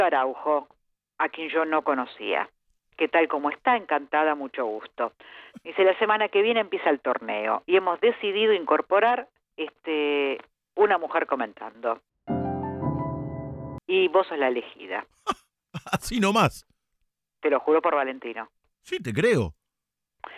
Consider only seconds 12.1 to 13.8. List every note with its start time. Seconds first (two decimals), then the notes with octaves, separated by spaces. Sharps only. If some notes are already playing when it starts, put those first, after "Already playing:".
12.27 F2 C3 G3 D4 F5
12.45 G5
12.63 A5
12.82 E1 D2 C3 E3 B5
12.99 B5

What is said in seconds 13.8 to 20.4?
Y vos sos la elegida. Así nomás. Te lo juro por Valentino. Sí, te creo.